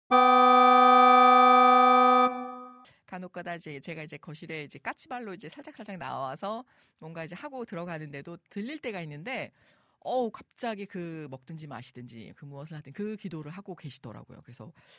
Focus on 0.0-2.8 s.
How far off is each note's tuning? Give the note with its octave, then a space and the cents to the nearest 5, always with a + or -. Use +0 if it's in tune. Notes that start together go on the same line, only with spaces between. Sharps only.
B3 +20 G5 -15 D6 +0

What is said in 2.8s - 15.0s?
간혹가다 이제 제가 이제 거실에 이제 까치발로 이제 살짝살짝 나와서 뭔가 이제 하고 들어가는데도 들릴 때가 있는데 어 갑자기 그 먹든지 마시든지 그 무엇을 하든 그 기도를 하고 계시더라고요. 그래서